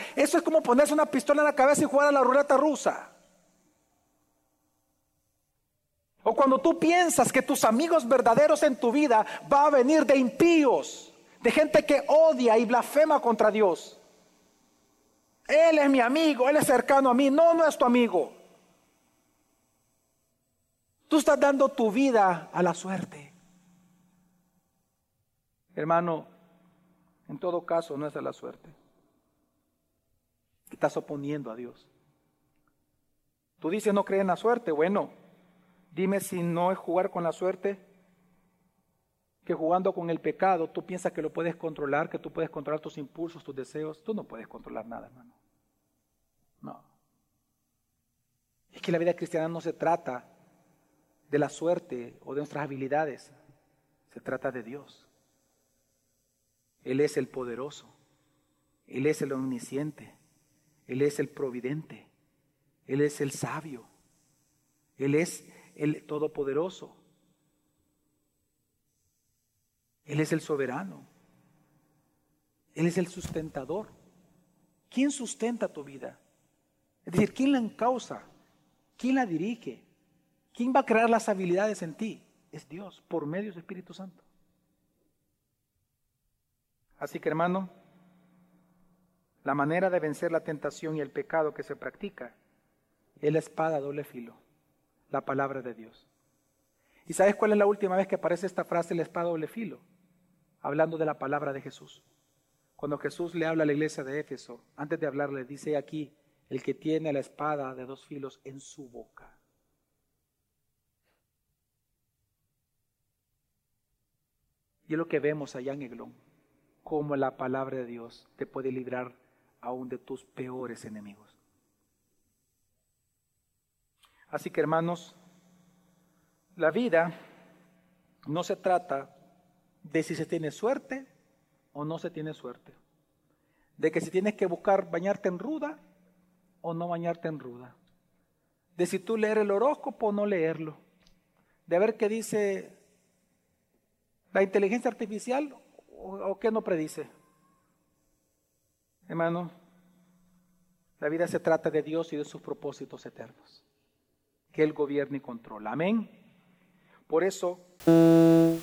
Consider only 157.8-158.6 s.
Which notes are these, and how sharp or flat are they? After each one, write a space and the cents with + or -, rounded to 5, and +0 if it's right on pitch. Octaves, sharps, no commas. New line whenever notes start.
E3 +0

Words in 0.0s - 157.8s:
Eso es como ponerse una pistola en la cabeza y jugar a la ruleta rusa. O cuando tú piensas que tus amigos verdaderos en tu vida va a venir de impíos, de gente que odia y blasfema contra Dios. Él es mi amigo, él es cercano a mí, no, no es tu amigo. Tú estás dando tu vida a la suerte. Hermano, en todo caso no es a la suerte. Estás oponiendo a Dios. Tú dices no crees en la suerte. Bueno, Dime si no es jugar con la suerte, que jugando con el pecado tú piensas que lo puedes controlar, que tú puedes controlar tus impulsos, tus deseos. Tú no puedes controlar nada, hermano. No. Es que la vida cristiana no se trata de la suerte o de nuestras habilidades, se trata de Dios. Él es el poderoso, Él es el omnisciente, Él es el providente, Él es el sabio, Él es el Todopoderoso. Él es el soberano. Él es el sustentador. ¿Quién sustenta tu vida? Es decir, ¿quién la encausa? ¿Quién la dirige? ¿Quién va a crear las habilidades en ti? Es Dios, por medio del Espíritu Santo. Así que hermano, la manera de vencer la tentación y el pecado que se practica es la espada doble filo la palabra de Dios. ¿Y sabes cuál es la última vez que aparece esta frase, la espada doble filo? Hablando de la palabra de Jesús. Cuando Jesús le habla a la iglesia de Éfeso, antes de hablarle, dice aquí, el que tiene la espada de dos filos en su boca. Y es lo que vemos allá en Eglón, cómo la palabra de Dios te puede librar aún de tus peores enemigos. Así que hermanos, la vida no se trata de si se tiene suerte o no se tiene suerte. De que si tienes que buscar bañarte en ruda o no bañarte en ruda. De si tú leer el horóscopo o no leerlo. De ver qué dice la inteligencia artificial o, o qué no predice. Hermano, la vida se trata de Dios y de sus propósitos eternos que Él gobierne y controla. Amén. Por eso,